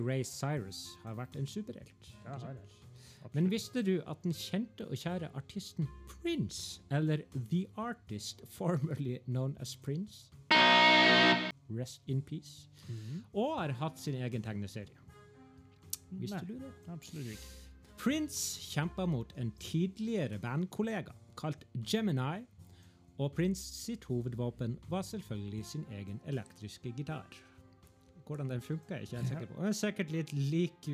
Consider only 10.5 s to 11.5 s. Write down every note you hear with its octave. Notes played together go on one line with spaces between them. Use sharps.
B1 D#4